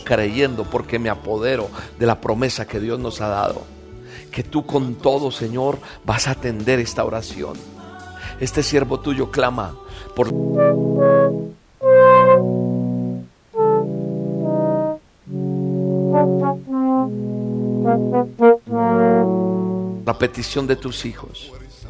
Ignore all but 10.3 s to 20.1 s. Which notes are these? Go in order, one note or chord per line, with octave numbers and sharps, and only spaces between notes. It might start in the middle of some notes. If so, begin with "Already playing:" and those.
Already playing: C3 E3 G#3
D5
C#5
B2 F#3 C5
C#3 E3 G3 A4
D#4
C#3 F#3
D4
C#4
C4
B2 G#3
A#3
B3
A#3
A2 F#3 A#3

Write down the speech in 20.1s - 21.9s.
la petición de tus hijos.